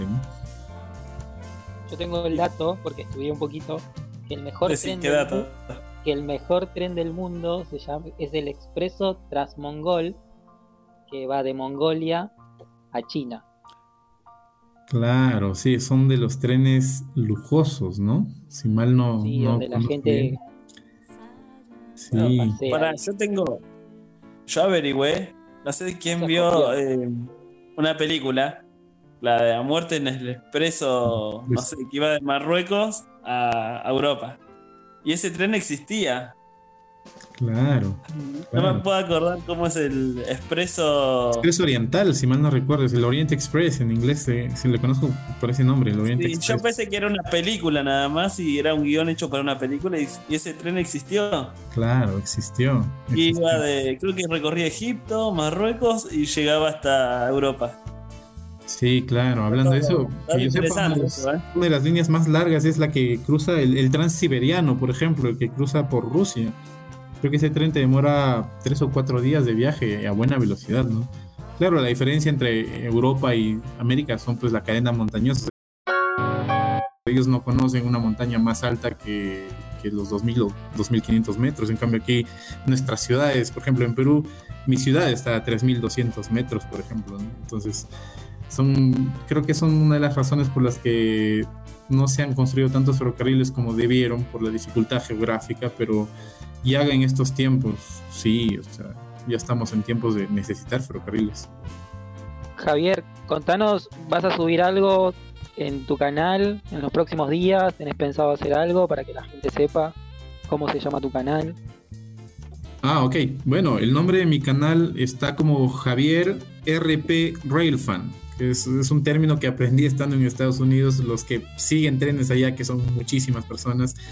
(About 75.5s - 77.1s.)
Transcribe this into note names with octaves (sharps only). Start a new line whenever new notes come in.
F#4 C#5 F6
G#2 B2 D3
C#5 G5